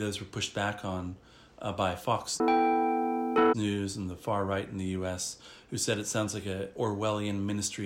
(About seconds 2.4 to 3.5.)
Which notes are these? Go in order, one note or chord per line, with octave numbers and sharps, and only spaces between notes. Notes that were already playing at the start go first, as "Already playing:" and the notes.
Already playing: B3 E4 A4
G5
B3 E4 A4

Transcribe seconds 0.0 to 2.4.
those were pushed back on uh, by Fox